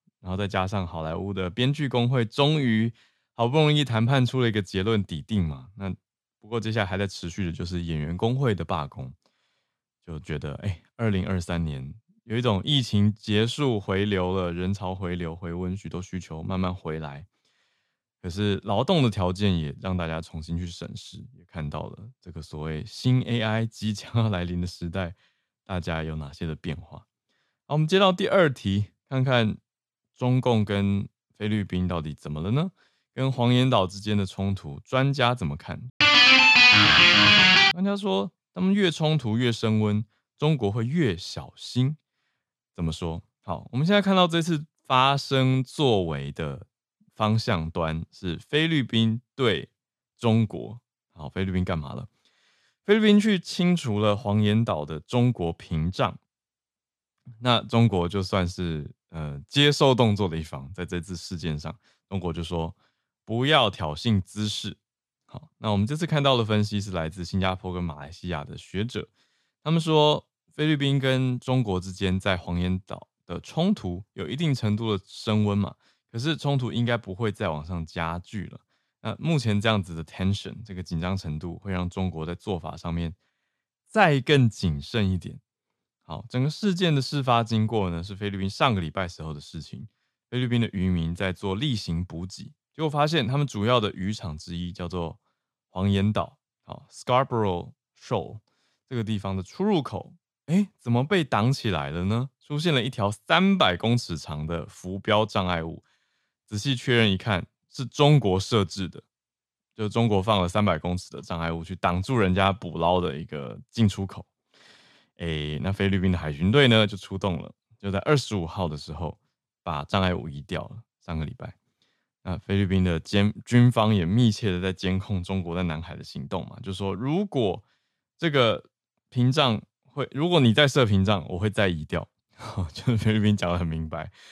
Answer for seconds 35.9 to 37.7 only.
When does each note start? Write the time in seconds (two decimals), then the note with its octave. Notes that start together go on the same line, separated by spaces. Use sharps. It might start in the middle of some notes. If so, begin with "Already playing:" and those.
36.01 D4
36.14 B3
36.27 C4
36.39 A5
36.56 B3
36.73 G#2
36.86 D2
36.98 F3
37.14 G#2
37.26 G#3
37.39 F#3
37.57 G4